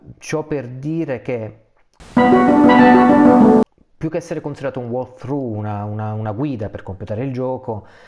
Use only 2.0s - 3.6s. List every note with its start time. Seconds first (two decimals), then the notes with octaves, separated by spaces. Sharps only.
2.17 B3 B5
2.32 F#4
2.48 D4
2.64 B3
2.69 B5
2.79 B3 A5
2.94 F#4
3.09 D4
3.25 B3
3.41 A3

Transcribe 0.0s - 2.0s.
ciò per dire che